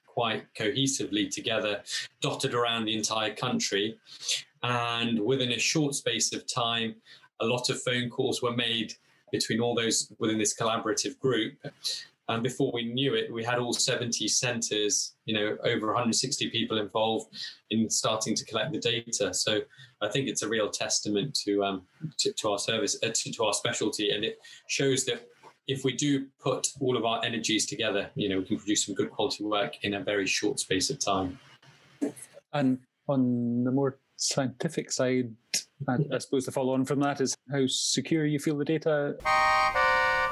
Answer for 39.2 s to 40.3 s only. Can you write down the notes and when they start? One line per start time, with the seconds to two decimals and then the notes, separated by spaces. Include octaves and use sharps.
39.25 D#5 G5 A#5 C6 C#6
39.75 C5 D5 F#5 A#5